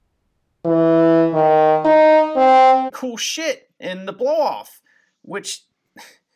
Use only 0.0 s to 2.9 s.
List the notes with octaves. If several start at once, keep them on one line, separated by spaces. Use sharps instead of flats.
E3
D#3
D#4
C4